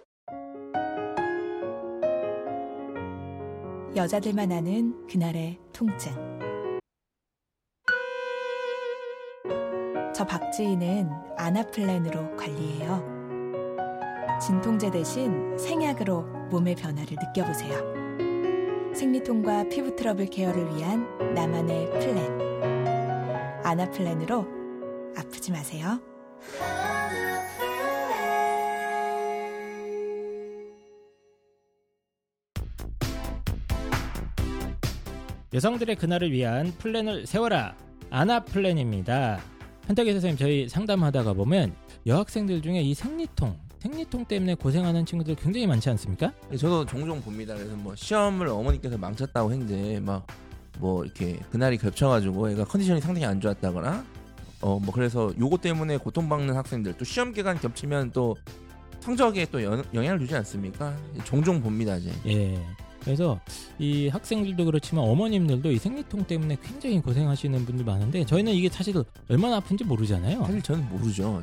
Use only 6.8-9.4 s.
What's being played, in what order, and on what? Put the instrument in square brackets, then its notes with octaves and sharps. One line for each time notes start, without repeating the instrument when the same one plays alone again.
[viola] B4 C5 [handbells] F#6